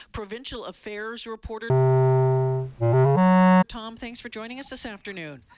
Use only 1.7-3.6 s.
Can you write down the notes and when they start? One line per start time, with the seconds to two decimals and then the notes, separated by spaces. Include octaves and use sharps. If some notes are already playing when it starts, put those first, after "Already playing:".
Already playing: C3
2.81 A#2
2.93 C3
3.05 C#3
3.16 F#3